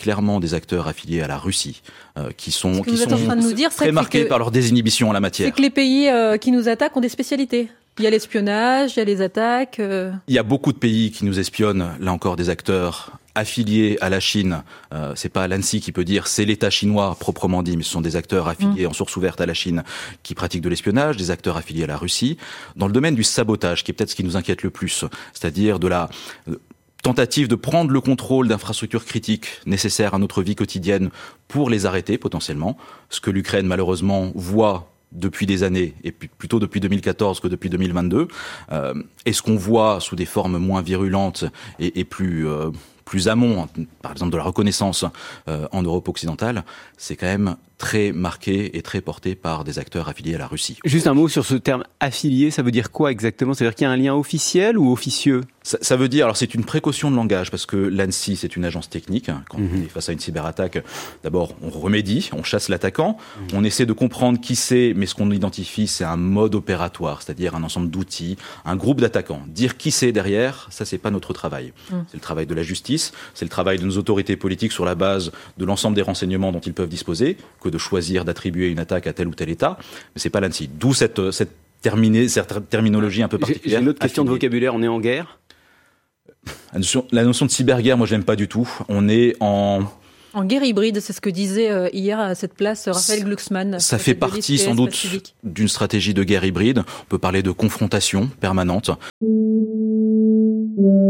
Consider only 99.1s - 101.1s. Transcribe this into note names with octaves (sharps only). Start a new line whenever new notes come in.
A3
A3
G3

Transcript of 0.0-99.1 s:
clairement des acteurs affiliés à la Russie euh, qui sont, qui sont très marqués par leur désinhibition en la matière. C'est que les pays euh, qui nous attaquent ont des spécialités. Il y a l'espionnage, il y a les attaques. Euh. Il y a beaucoup de pays qui nous espionnent, là encore des acteurs affiliés à la Chine. Euh, c'est pas l'ANSI qui peut dire c'est l'État chinois proprement dit, mais ce sont des acteurs affiliés en source ouverte à la Chine qui pratiquent de l'espionnage, des acteurs affiliés à la Russie. Dans le domaine du sabotage, qui est peut-être ce qui nous inquiète le plus, c'est-à-dire de la euh, tentative de prendre le contrôle d'infrastructures critiques nécessaires à notre vie quotidienne pour les arrêter potentiellement, ce que l'Ukraine malheureusement voit depuis des années, et plutôt depuis 2014 que depuis 2022. Euh, et ce qu'on voit sous des formes moins virulentes et, et plus euh, plus amont, par exemple de la reconnaissance euh, en Europe occidentale, c'est quand même très marqué et très porté par des acteurs affiliés à la Russie. Juste un mot sur ce terme affilié, ça veut dire quoi exactement? C'est-à-dire qu'il y a un lien officiel ou officieux? Ça, ça, veut dire, alors c'est une précaution de langage, parce que l'ANSI, c'est une agence technique. Quand mhm. on est face à une cyberattaque, d'abord, on remédie, on chasse l'attaquant, mhm. on essaie de comprendre qui c'est, mais ce qu'on identifie, c'est un mode opératoire, c'est-à-dire un ensemble d'outils, un groupe d'attaquants. Dire qui c'est derrière, ça, c'est pas notre travail. Mhm. C'est le travail de la justice, c'est le travail de nos autorités politiques sur la base de l'ensemble des renseignements dont ils peuvent disposer, que de choisir d'attribuer une attaque à tel ou tel État. Mais c'est pas l'ANSI. D'où cette, cette, cette terminologie un peu particulière. J'ai une autre question de vocabulaire. On est en guerre? La notion, la notion de cyberguerre, moi, je n'aime pas du tout. On est en en guerre hybride, c'est ce que disait euh, hier à cette place Raphaël Glucksmann. Ça fait partie sans doute d'une stratégie de guerre hybride. On peut parler de confrontation permanente